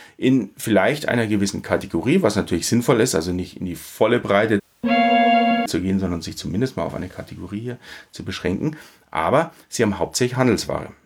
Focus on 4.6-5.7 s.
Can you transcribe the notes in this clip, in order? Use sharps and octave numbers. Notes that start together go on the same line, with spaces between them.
A#3 B3 C#5 F5